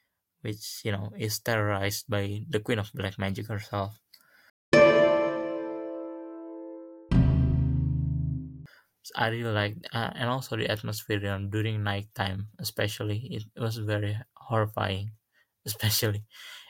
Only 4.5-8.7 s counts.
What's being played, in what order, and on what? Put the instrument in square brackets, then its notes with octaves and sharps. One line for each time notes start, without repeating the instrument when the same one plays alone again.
[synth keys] E4 A4 C5 [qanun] D5
[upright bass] D#2 C3